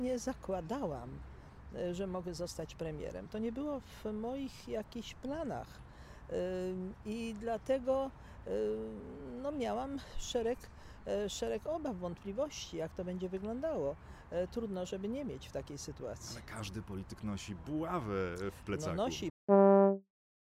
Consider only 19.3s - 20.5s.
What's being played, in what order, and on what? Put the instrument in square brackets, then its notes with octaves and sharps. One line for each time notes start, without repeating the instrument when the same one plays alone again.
[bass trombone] G3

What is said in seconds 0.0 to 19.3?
nie zakładałam, e, że mogę zostać premierem. To nie było w moich jakichś planach. I dlatego no, miałam szereg, e, szereg obaw, wątpliwości, jak to będzie wyglądało. E, trudno, żeby nie mieć w takiej sytuacji. Ale każdy polityk nosi buławę w plecaku. No nosi,